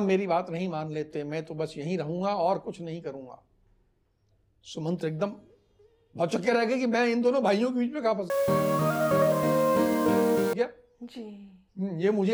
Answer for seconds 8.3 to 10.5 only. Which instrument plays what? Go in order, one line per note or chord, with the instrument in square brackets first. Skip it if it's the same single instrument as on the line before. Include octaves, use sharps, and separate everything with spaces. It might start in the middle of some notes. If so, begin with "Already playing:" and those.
Already playing: [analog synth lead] C#5
[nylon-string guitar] D#3 G3 A#3
[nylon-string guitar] D#3 G3 A#3 [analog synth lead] D#5
[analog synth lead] F5
D#5
[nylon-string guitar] D#3 G3 A#3 [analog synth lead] C#5
[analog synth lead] D#5
C5
[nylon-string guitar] G3 A#3 D#4
G3 A#3 D#4
[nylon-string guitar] G3 A#3 D#4 [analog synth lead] A#4
[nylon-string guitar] G3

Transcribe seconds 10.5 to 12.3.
गया? जी। हम्म, ये मुझे